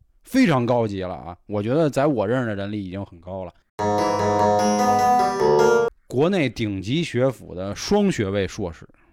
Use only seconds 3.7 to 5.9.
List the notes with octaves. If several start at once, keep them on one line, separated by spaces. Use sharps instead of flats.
G#2
E3
G#2
G#2
G#3
B3
B3
G3
D2
A#3